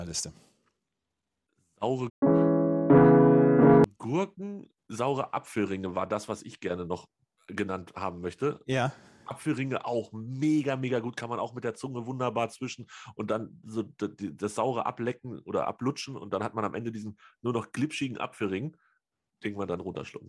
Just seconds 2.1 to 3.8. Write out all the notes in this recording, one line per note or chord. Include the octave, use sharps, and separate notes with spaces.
E3 G#3 C#4
C#3 E3 B3
C#3 E3 A#3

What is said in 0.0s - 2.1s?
Liste. Saure